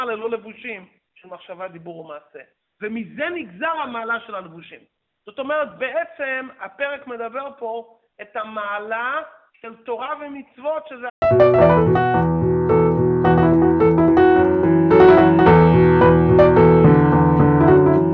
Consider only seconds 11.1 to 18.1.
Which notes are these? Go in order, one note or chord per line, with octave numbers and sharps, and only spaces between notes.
E5
B2
D5
E5
E2 D5
B4
A4
B2
F#4
E2
B2
E2 A4
B2
E2 F#4
F#4
E4
E3
F#4
E2 A4
E4
E3
F#4
F#2
E3
F#2 A4
F#4
E4
E3 F#4
F#4
E2 A4
B2
E2 B4
B2
D5
E2 A4
D3
E2
D3
E4
F#2 F#4
E4
E3